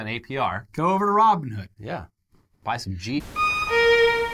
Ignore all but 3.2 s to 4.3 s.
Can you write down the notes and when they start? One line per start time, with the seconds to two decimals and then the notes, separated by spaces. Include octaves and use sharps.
3.37 D#6
3.70 A#4